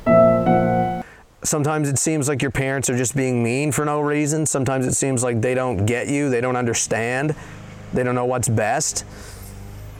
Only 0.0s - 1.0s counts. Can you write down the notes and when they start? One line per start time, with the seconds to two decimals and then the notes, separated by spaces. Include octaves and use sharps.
0.06 A#2 F3 E5
0.46 A#2 F3 F#5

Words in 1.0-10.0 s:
Sometimes it seems like your parents are just being mean for no reason. Sometimes it seems like they don't get you, they don't understand, they don't know what's best.